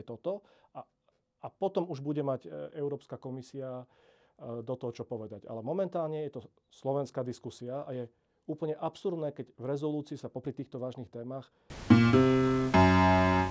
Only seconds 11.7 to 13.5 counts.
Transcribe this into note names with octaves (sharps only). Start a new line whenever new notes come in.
A#2
C3
F#2